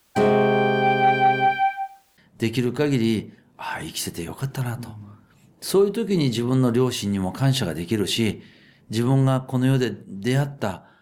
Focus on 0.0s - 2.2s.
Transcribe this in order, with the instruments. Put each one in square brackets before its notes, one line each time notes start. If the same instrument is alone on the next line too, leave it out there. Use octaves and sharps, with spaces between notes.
[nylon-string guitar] C3 G#3 F#4 [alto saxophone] G5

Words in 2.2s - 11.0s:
できる限り、ああ、生きててよかったなと。そういう時に自分の両親にも感謝ができるし、自分がこの世で出会った